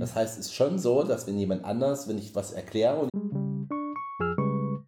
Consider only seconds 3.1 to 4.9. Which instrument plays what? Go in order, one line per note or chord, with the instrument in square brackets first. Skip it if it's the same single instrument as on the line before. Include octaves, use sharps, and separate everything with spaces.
[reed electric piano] G3 G#3
C#3 G3
D4 C#6
C#6
F2 F3 G#4 E6 F6
C#3 G3 G#3 B4 C#6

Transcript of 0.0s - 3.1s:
Das heißt, es ist schon so, dass wenn jemand anders, wenn ich was erkläre und